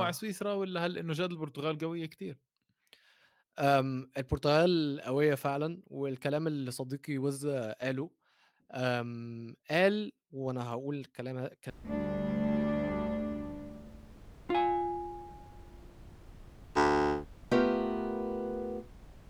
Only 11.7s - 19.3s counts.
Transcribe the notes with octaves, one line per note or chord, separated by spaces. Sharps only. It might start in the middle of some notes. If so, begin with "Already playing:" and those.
D2 G3 D4
F4 G#5
D2
A3 B3 F4 G4 A#4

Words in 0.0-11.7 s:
مع سويسرا ولا هل إنه جد البرتغال قوية كتير أم البرتغال قوية فعلا والكلام اللي صديقي وز قاله أم قال وأنا هقول كلام